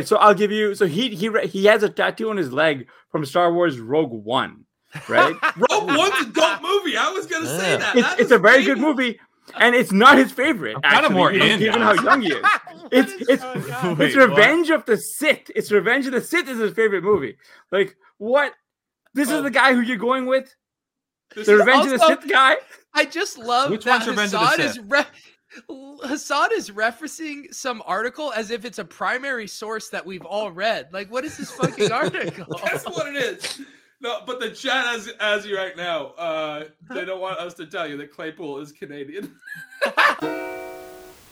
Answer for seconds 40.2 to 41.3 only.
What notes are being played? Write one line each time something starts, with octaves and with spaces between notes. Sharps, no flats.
D#4 F#4 A#4 C5 E5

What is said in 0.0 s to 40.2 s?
So I'll give you. So he he he has a tattoo on his leg from Star Wars Rogue One, right? Rogue One's a dope movie. I was gonna say that. it's That it's a very good movie, and it's not his favorite. I'm kinda more you know, in given how young he is. It's it's Wait, it's Revenge of the Sith. It's Revenge of the Sith is his favorite movie. Like what? This is Oh. the guy who you're going with. This The is- Revenge of the Sith guy. I just love Which that one's Revenge of the Hassan is Sith? re- Hassan is referencing some article as if it's a primary source that we've all read. Like, what is this fucking article? That's what it is. No, but the chat has as you right now. Uh, they don't want us to tell you that Claypool is Canadian.